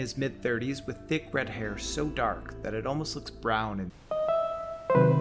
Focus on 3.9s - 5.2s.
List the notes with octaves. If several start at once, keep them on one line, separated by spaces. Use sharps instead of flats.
D#5
E5
C5
C3 D#3 F#3 B4